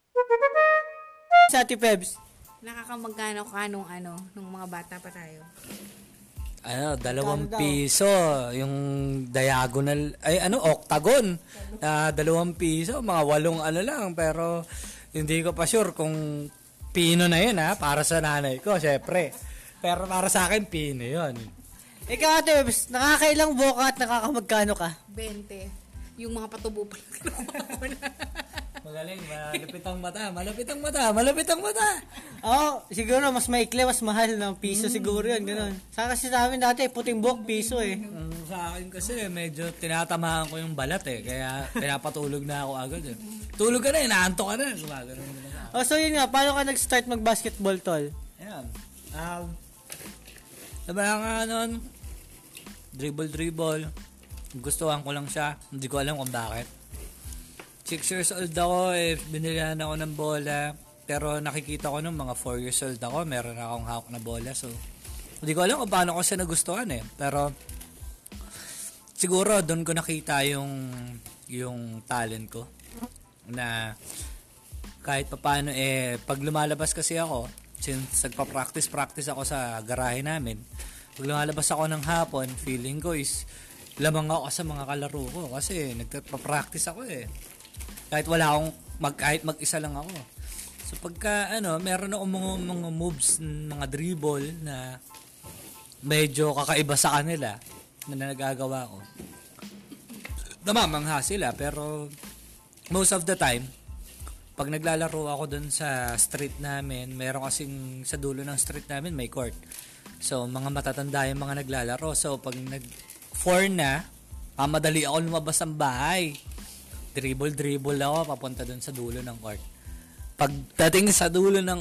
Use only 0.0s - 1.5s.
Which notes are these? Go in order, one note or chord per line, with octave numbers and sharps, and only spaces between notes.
B4
A#4
C#5
D#5
F5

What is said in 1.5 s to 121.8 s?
si Ate Peps. Nakakamagkano ka nung ano, nung mga bata pa tayo? Ano, dalawang Kano daw? piso, yung diagonal, ay ano, octagon. Ah, dalawang piso, mga walong ano lang, pero hindi ko pa sure kung pino na yun ha, para sa nanay ko, syempre. Pero para sa akin, pino yun. Ikaw Ate Peps, nakakailang buhok ka at nakakamagkano ka? 20. Yung mga patubo pa lang kinukuha ko na. Magaling, malapit ang mata, malapit ang mata, malapit ang mata. Oo, oh, siguro mas maikli, mas mahal ng piso siguro yun, ganun. Sa kasi sa amin dati, puting buhok, piso eh. Ang sa akin kasi medyo tinatamaan ko yung balat eh. Kaya pinapatulog na ako agad eh. Tulog ka na, inaantok ka na. Ako. Oh, so yun nga, paano ka nag-start mag-basketball, tol? Ayan. Um, diba nga nun, dribble dribble. Gustuhan ko lang siya. Hindi ko alam kung bakit. 6 years old ako eh, binilihan ako ng bola. Pero nakikita ko nung mga 4 years old ako, meron akong hawak na bola. So, hindi ko alam kung paano ko siya nagustuhan eh. Pero, siguro doon ko nakita yung yung talent ko na kahit papaano eh pag lumalabas kasi ako since nagpa-practice-practice ako sa garahe namin, pag lumalabas ako ng hapon, feeling ko is lamang ako sa mga kalaro ko kasi nagpa-practice ako eh. Kahit wala akong, mag, kahit mag-isa lang ako. So pagka ano, meron ako mga, mga moves, mga dribble na medyo kakaiba sa kanila na nagagawa ko. Namamangha sila pero most of the time pag naglalaro ako dun sa street namin, meron kasing sa dulo ng street namin may court. So, mga matatanda yung mga naglalaro. So, pag nag 4 na, ah, madali ako lumabas ng bahay. Dribble, dribble ako papunta dun sa dulo ng court. Pagdating sa dulo ng